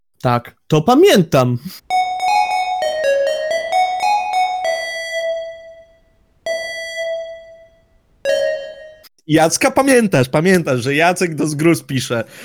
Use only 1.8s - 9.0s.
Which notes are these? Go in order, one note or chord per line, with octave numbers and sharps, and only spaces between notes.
F#5
F#5
G#5
F#5
F#5
D#5
C#5
D#5
E5
F#5
F#5
G#5
F#5
E5
E5
C#5
D#5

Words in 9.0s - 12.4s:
Jacka pamiętasz, pamiętasz, że Jacek do zgruz pisze,